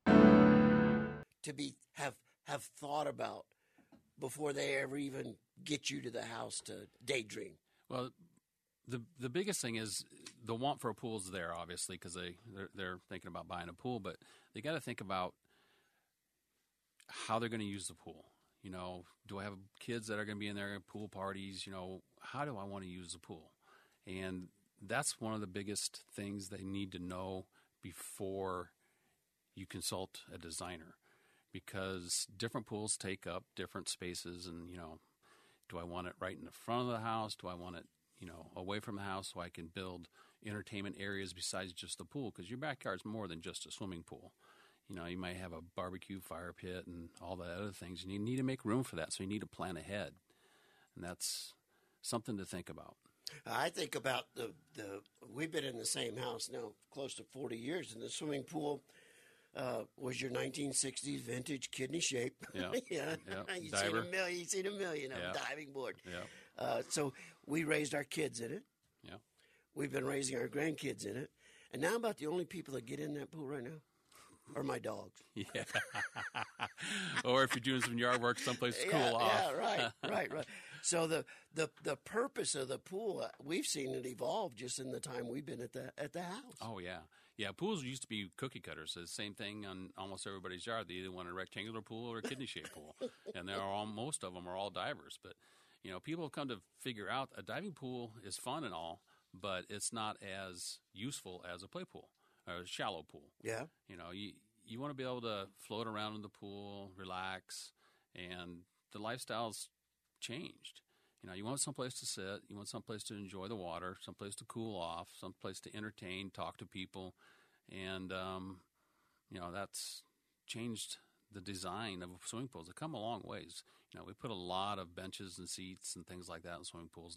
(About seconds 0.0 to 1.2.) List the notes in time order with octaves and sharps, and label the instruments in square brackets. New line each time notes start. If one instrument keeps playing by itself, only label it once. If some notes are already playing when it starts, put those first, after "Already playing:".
[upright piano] C#2 F#2 A2 D3 A3 B3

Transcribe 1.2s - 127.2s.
to be have have thought about before they ever even get you to the house to daydream? Well, the the biggest thing is the want for a pool is there, obviously, because they they're, they're, thinking about buying a pool, but they got to think about how they're going to use the pool. You know, do I have kids that are going to be in there at pool parties? You know, how do I want to use the pool? And that's one of the biggest things they need to know before you consult a designer because different pools take up different spaces and you know do i want it right in the front of the house do i want it you know away from the house so i can build entertainment areas besides just the pool because your backyard's more than just a swimming pool you know, you might have a barbecue fire pit and all the other things, and you need to make room for that. So you need to plan ahead, and that's something to think about. I think about the the. We've been in the same house now close to forty years, and the swimming pool uh, was your 1960s vintage kidney shape. Yeah, yeah. yeah. you seen a million. You seen a million of yeah. diving board. Yeah. Uh, so we raised our kids in it. Yeah. We've been raising our grandkids in it, and now about the only people that get in that pool right now or my dogs. Yeah. or if you're doing some yard work someplace to cool yeah, off. Yeah, right, right, right. So the, the the purpose of the pool, we've seen it evolve just in the time we've been at the at the house. Oh yeah, yeah. Pools used to be cookie cutters. The same thing on almost everybody's yard. They either want a rectangular pool or a kidney shaped pool, and they're all most of them are all divers. But you know, people have come to figure out a diving pool is fun and all, but it's not as useful as a play pool or a shallow pool. Yeah. You know, you you want to be able to float around in the pool, relax, and the lifestyle's changed. You know, you want someplace to sit, you want someplace to enjoy the water, someplace to cool off, someplace to entertain, talk to people, and um, you know that's changed the design of swimming pools. They've come a long ways. You know, we put a lot of benches and seats and things like that in swimming pools